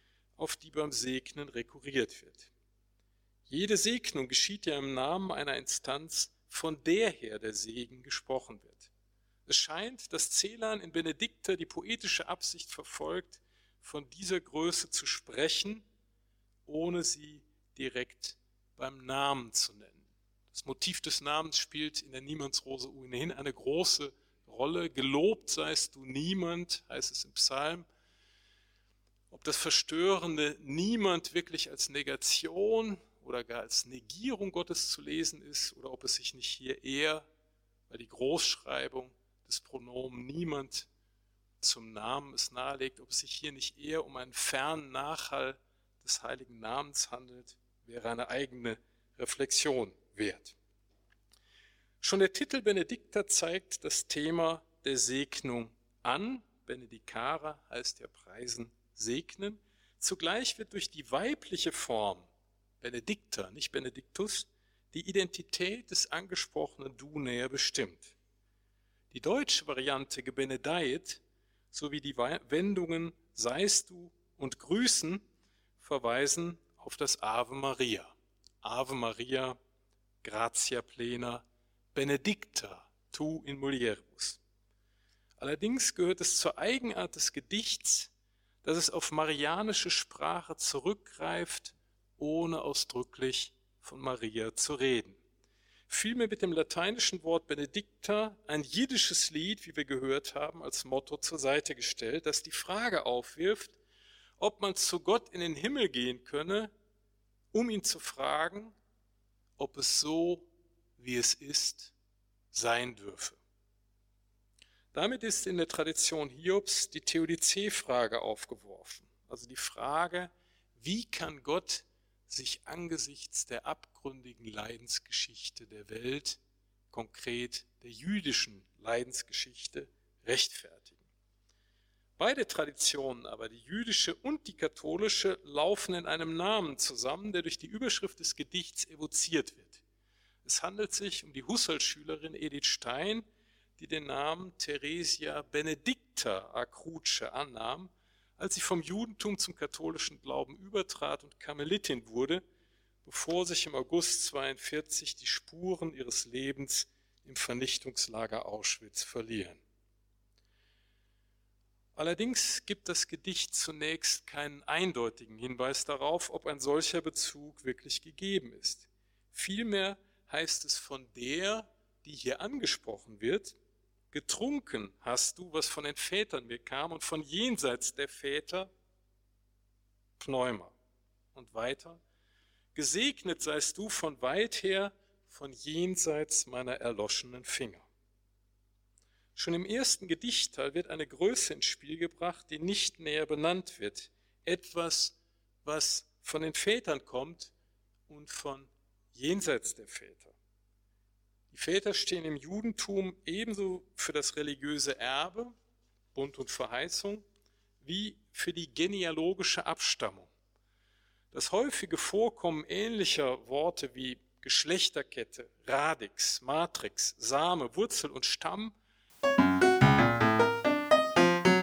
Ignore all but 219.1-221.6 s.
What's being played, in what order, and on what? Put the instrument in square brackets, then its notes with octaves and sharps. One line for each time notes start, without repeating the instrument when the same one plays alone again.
[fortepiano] C#5
F#2
F#4
C#2
A#2
A2
A#4
D4
D#5
F3
F#3